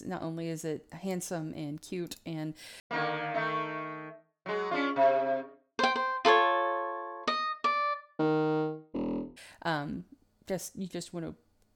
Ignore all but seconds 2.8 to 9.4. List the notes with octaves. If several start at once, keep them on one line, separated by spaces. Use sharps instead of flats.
D3 D#3 A#3
D#3 A3 D#4
F#3 G#3
C#4 D4 F4
C3
C5 G5
C5
F4 A4 C5 C#5
D#5
D5
D#3
E1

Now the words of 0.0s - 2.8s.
Not only is it handsome and cute, and